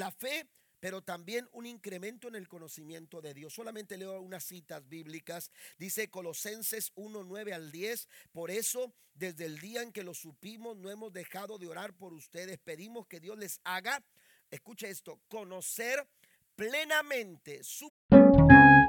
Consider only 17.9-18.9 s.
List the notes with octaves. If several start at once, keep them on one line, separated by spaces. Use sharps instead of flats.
G3 A3 B3 C#4 C#5
E1 D#3
C#2 C#3 C4 G#5